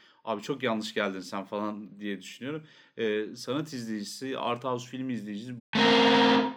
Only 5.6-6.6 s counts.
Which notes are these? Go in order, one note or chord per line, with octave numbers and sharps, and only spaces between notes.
A3 C4 A#4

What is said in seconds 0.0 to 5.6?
Abi çok yanlış geldin sen falan diye düşünüyorum. Ee, sanat izleyicisi, art house film izleyicisi